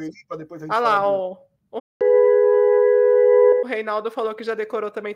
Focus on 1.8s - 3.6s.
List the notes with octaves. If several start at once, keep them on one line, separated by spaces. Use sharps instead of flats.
G#4 B4